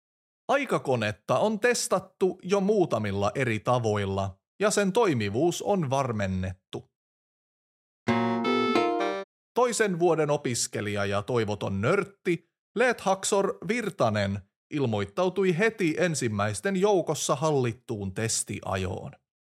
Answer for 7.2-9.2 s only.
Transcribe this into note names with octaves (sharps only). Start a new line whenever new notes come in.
A#2 F#3
A#3 B3 G4 A4
D#4 F4 A#4 F5
G3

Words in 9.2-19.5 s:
Toisen vuoden opiskelija ja toivoton nörtti Leet Haksor Virtanen ilmoittautui heti ensimmäisten joukossa hallittuun testiajoon.